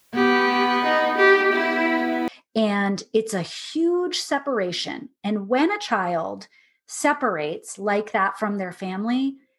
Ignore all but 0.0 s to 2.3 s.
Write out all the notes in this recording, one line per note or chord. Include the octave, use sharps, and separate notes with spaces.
B3 G4
D#4
G4
B3 E4